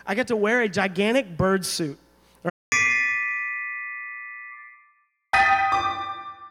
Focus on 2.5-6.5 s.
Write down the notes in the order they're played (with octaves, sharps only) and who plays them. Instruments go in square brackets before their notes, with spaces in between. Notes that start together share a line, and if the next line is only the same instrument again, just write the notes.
[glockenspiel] D6 A6 B6 C7 D7 D#7
[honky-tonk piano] G5 D#6 G6 A6 B6 D#7
D6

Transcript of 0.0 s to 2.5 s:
I got to wear a gigantic bird suit, all